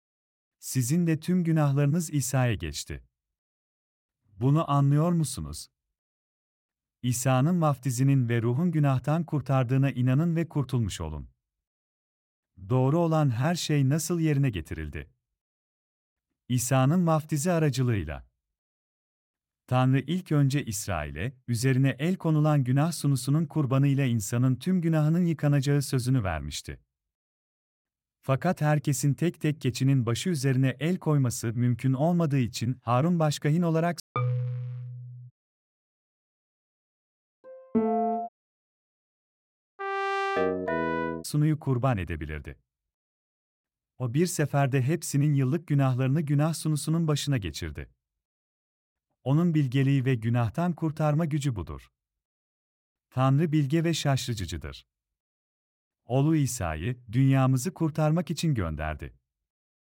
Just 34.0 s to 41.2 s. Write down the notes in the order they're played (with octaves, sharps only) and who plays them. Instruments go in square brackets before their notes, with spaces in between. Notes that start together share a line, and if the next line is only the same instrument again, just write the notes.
[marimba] B2
[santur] C5
[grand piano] A3 [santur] D#5 F5 A5
[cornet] G4
[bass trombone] F#2 [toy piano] A#4 D#5
[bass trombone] E2 [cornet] B4 [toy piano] E5